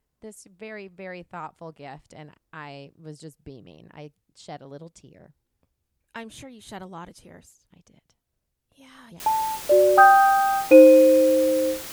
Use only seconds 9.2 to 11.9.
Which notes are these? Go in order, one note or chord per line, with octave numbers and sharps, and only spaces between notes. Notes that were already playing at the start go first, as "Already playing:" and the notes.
A5
F#4 D5
G5 D#6 G6
D#4 C5 D#7